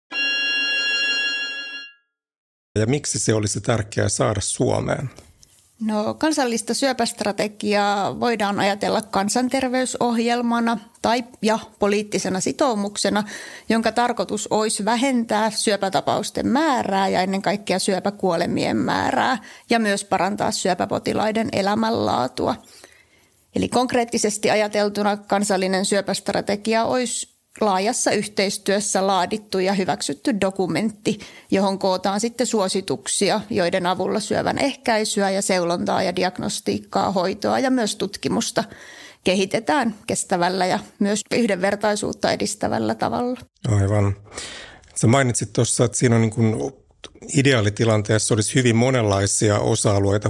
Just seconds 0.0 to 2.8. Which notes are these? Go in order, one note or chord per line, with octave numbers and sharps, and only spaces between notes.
F6 G#6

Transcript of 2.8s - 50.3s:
ja miksi se olisi tärkeää saada Suomeen? No, kansallista syöpästrategiaa voidaan ajatella kansanterveysohjelmana tai ja poliittisena sitoumuksena, jonka tarkoitus olisi vähentää syöpätapausten määrää ja ennen kaikkea syöpäkuolemien määrää ja myös parantaa syöpäpotilaiden elämänlaatua. Eli konkreettisesti ajateltuna kansallinen syöpästrategia olisi laajassa yhteistyössä laadittu ja hyväksytty dokumentti, johon kootaan sitten suosituksia, joiden avulla syövän ehkäisyä ja seulontaa ja diagnostiikkaa, hoitoa ja myös tutkimusta kehitetään kestävällä ja myös yhdenvertaisuutta edistävällä tavalla. Aivan. Sä mainitsit tuossa, että siinä on niin kuin ideaalitilanteessa olisi hyvin monenlaisia osa-alueita